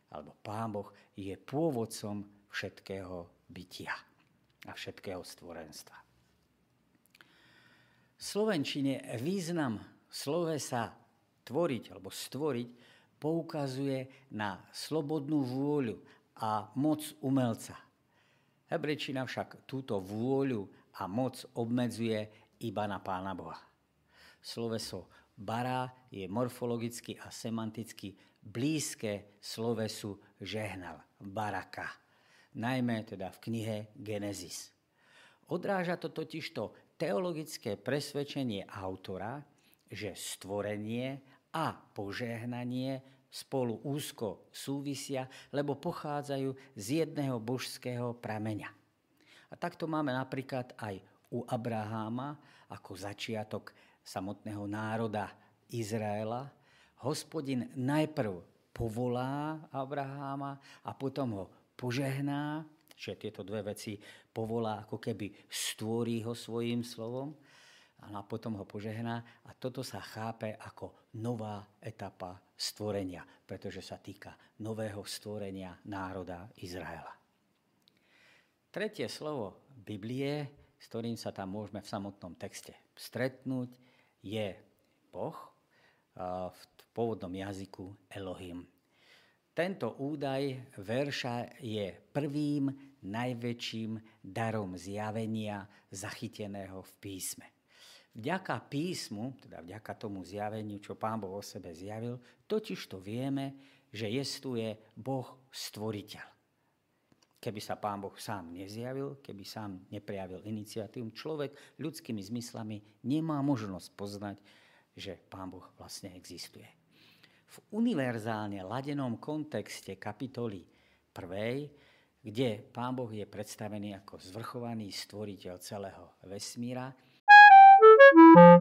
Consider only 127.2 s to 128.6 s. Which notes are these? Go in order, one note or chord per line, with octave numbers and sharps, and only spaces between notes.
G#5
G5
A4
C#5
E4
F3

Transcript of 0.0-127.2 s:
alebo pán Boh je pôvodcom všetkého bytia a všetkého stvorenstva. V Slovenčine význam slovesa tvoriť alebo stvoriť poukazuje na slobodnú vôľu a moc umelca. Hebrečina však túto vôľu a moc obmedzuje iba na Pána Boha. Sloveso bara je morfologicky a semanticky blízke slovesu žehnal, baraka, najmä teda v knihe Genesis. Odráža to totižto teologické presvedčenie autora, že stvorenie a požehnanie spolu úzko súvisia, lebo pochádzajú z jedného božského prameňa. A takto máme napríklad aj u Abraháma ako začiatok samotného národa Izraela. Hospodin najprv povolá Abraháma a potom ho požehná že tieto dve veci povolá, ako keby stvorí ho svojím slovom a potom ho požehná. A toto sa chápe ako nová etapa stvorenia, pretože sa týka nového stvorenia národa Izraela. Tretie slovo Biblie, s ktorým sa tam môžeme v samotnom texte stretnúť, je Boh, v pôvodnom jazyku Elohim. Tento údaj verša je prvým najväčším darom zjavenia zachyteného v písme. Vďaka písmu, teda vďaka tomu zjaveniu, čo Pán Boh o sebe zjavil, totiž to vieme, že jestuje Boh stvoriteľ. Keby sa Pán Boh sám nezjavil, keby sám neprejavil iniciatívu, človek ľudskými zmyslami nemá možnosť poznať, že Pán Boh vlastne existuje v univerzálne ladenom kontexte kapitoly 1, kde Pán Boh je predstavený ako zvrchovaný stvoriteľ celého vesmíra,